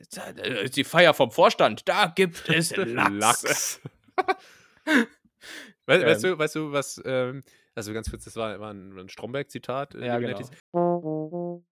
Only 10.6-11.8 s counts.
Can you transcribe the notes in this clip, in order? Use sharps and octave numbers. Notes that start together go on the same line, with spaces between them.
F3
D#3
F3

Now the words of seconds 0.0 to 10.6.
da, da ist die Feier vom Vorstand, da gibt es Lachs. Weißt, weißt, Ähm. du, weißt du, was, ähm, also ganz kurz, das war, war ein, ein Stromberg-Zitat. äh, Ja, genau.